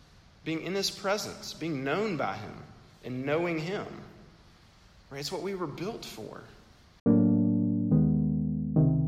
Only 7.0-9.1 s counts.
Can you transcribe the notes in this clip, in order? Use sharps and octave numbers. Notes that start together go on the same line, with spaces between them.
A2 F#3 A#3 D4
D#2 D#3 G#3 B3
C#2 C3 D#3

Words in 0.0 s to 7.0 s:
being in His presence, being known by Him, and knowing Him. Right? It's what we were built for.